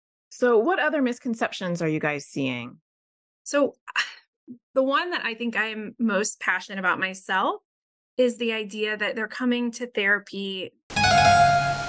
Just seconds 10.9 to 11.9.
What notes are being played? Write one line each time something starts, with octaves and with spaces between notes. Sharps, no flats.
G#5
F#5
F5
G#5
F5